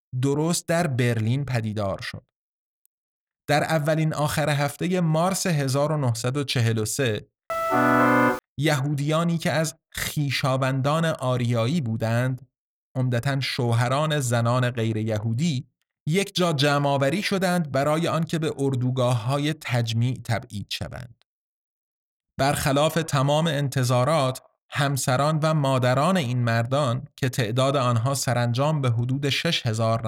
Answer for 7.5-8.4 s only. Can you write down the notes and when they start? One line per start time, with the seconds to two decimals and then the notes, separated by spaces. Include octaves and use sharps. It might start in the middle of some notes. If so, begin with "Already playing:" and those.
Already playing: E5
7.71 B2 B3 D4
7.99 C5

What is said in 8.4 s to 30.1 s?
یهودیانی که از خیشاوندان آریایی بودند عمدتا شوهران زنان غیر یهودی یک جا جمعآوری شدند برای آنکه به اردوگاه های تجمیع تبعید شوند. برخلاف تمام انتظارات همسران و مادران این مردان که تعداد آنها سرانجام به حدود 6000